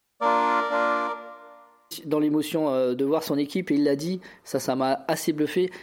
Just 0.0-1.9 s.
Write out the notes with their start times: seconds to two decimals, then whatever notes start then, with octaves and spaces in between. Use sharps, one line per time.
0.21 A#3 D4 F4 A#4 D5
0.69 A#3 D4 F4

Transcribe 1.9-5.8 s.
l'émotion euh, de voir son équipe, et il l'a dit, ça, ça m'a assez bluffé.